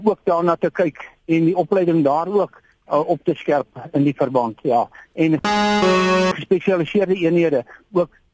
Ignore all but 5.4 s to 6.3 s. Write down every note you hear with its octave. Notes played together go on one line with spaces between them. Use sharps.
G#3 G#4
F#3 F#4